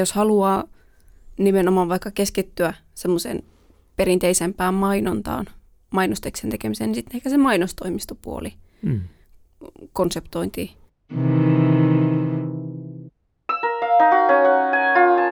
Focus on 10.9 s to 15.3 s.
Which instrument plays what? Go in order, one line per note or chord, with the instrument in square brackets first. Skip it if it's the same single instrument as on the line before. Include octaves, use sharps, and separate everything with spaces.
[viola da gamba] C3 D#3 E3
[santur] E6
A#4
F5
D#4
F#4
C#4
F#5
G#5
F4
A5